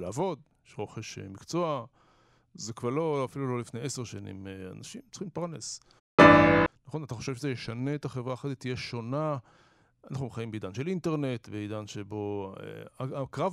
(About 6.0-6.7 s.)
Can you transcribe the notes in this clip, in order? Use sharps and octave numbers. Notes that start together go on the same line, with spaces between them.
A1 G2 E3 D5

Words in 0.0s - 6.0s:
לעבוד, יש רוכש אה, מקצוע, זה כבר לא, אפילו לא לפני עשר שנים, אנשים צריכים להתפרנס.